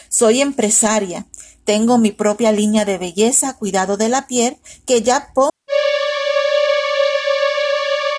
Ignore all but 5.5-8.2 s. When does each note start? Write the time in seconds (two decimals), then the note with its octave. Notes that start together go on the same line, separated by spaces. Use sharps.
5.67 C#5 D5